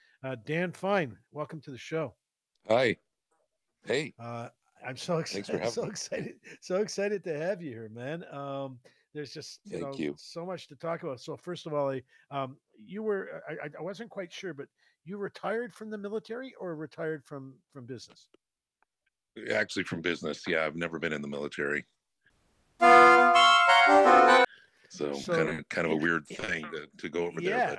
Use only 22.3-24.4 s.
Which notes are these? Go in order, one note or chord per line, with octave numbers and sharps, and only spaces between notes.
B3 F4 F5
F5 C6 C#6 E6
C#5 F5 F#5 A#5 C6
D4 G4
B3 C4 F4 F#4 A4
C4 B4 F#5 G5 A5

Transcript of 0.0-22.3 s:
uh, Dan Fine. Welcome to the show. Hi. Hey. Uh, I'm so excited. So excited. So excited to have you here, man. Um, there's just you Thank know you. so much to talk about. So first of all, I, um, you were I, I wasn't quite sure, but you retired from the military or retired from from business? Actually, from business. Yeah, I've never been in the military,